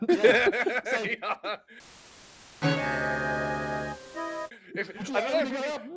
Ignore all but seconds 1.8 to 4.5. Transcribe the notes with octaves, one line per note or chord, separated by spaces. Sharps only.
D#2 C#3 C#5
D2 C3 D#5 G#5
E4 D#5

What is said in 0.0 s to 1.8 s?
Yeah.